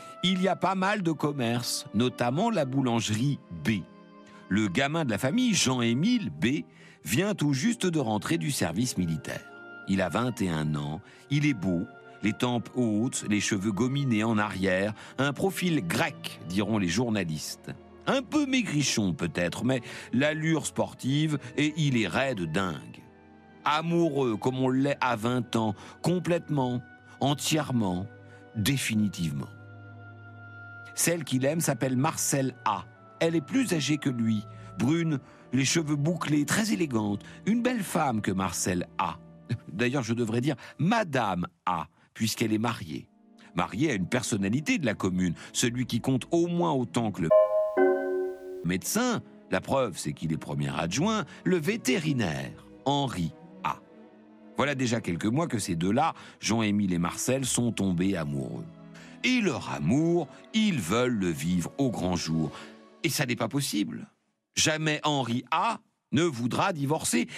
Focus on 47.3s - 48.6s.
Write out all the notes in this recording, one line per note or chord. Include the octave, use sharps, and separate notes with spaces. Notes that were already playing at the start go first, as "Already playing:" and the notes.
Already playing: C5 D#5 G#5 C6
C#4 F#4 C#5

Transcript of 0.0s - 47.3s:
il y a pas mal de commerces, notamment la boulangerie B. Le gamin de la famille, Jean-Émile B, vient tout juste de rentrer du service militaire. Il a 21 ans, il est beau, les tempes hautes, les cheveux gominés en arrière, un profil grec, diront les journalistes. Un peu maigrichon peut-être, mais l'allure sportive et il est raide dingue. Amoureux comme on l'est à 20 ans, complètement, entièrement, définitivement. Celle qu'il aime s'appelle Marcel A. Elle est plus âgée que lui, brune, les cheveux bouclés, très élégante, une belle femme que Marcel A. D'ailleurs, je devrais dire Madame A, puisqu'elle est mariée. Mariée à une personnalité de la commune, celui qui compte au moins autant que le